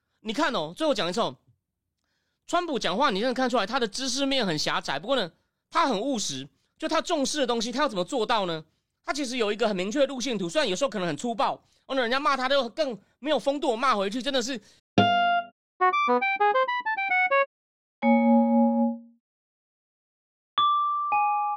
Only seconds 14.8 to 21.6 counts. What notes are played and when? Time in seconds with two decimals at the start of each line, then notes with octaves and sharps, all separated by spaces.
14.98 F5
15.81 F#4
15.93 D6
16.08 B3
16.22 G5
16.40 G#4
16.54 C5
16.68 B5
16.86 A5
16.97 G5
17.10 F#5
17.31 C#5
18.02 A#3 C#5 G#5
20.58 D6
21.12 G#5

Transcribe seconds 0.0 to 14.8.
你看哦，最后讲一次哦，川普讲话，你真的看出来他的知识面很狭窄。不过呢，他很务实，就他重视的东西，他要怎么做到呢？他其实有一个很明确的路线图，虽然有时候可能很粗暴，哦，人家骂他都更没有风度，骂回去真的是